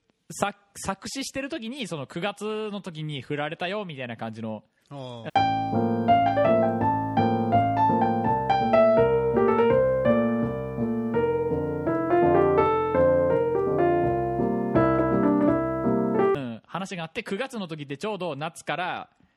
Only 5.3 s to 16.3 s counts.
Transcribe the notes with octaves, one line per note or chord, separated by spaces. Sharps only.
A1 G5
A2 F3 A#3
A1 F5
G5
D5
A2 F3 A#3 E5
G5
A1 A5
A2 F3 A#3 G5
A1 F5
A5
A2 F3 A#3
G5
C2 A5
G5
A#2 A3
E5
C2 A#4
A#2 A3 G4
A4
A#4
C2 C5
A#2 A3 D5
C2
A#2 A3
F1 A#4
F2 D3
F1 E4
F4
F2 D3
G4
F1 A4
F2 D3 C5
F1 A#4
G4
F2 D3
F4
C2
C3 G3 A#3
C2 E4
E4
C3 G3 A#3
D4
D4
C2 E4
C3 G3 A#3
A4
G4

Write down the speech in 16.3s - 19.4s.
うん、話があって、9月の時ってちょうど夏から